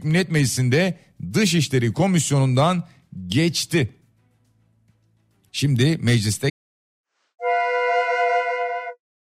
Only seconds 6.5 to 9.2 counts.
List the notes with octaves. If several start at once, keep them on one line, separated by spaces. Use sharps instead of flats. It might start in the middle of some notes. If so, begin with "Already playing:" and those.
B4 F5